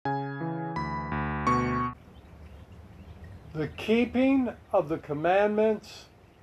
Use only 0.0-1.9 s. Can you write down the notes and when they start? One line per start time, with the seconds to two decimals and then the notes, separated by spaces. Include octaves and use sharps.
0.05 C#3 G#5
0.41 E3
0.76 D2 B5
1.12 D2
1.47 B2 C#6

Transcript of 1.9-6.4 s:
The keeping of the commandments